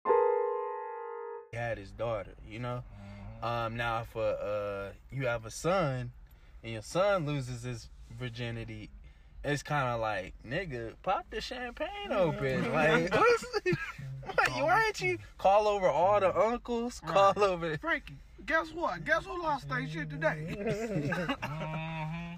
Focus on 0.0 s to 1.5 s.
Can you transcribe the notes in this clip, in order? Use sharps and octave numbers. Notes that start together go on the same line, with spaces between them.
G#4 A#4 B4 A5 C6